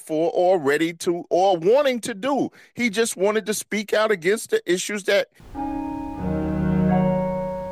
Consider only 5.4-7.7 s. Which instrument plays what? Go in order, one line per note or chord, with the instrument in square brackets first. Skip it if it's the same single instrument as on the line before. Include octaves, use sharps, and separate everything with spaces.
[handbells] C#4 D#4 G#5
[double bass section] D#2 D#3 F#3
[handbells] C#5 F#5 A#5